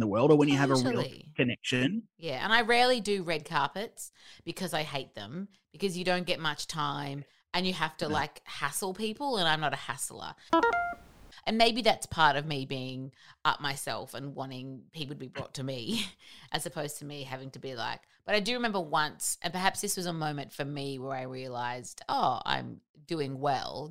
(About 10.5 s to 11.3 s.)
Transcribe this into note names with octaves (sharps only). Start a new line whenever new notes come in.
E4
A#4
F5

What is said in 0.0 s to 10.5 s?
the world? Or when you have a real connection? Yeah, and I rarely do red carpets because I hate them because you don't get much time and you have to No. like hassle people and I'm not a hassler.